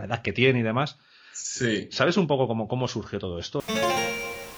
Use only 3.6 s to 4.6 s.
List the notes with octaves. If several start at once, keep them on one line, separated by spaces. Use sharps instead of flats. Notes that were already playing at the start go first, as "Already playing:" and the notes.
A3
C#4
F4
C4
A#4